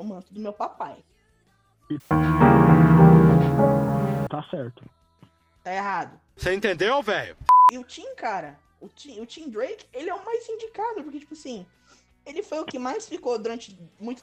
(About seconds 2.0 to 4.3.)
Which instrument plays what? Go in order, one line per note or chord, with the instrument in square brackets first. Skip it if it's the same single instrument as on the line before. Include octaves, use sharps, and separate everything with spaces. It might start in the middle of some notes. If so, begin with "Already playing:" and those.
[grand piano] D#2 [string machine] E3
[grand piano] C#3 G3 A#3
D#2
C#3 G3 A#3
C#3
G#3 C#4 G#4 C#5
[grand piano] C#3 [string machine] G3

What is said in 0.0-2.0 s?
manto do meu papai. E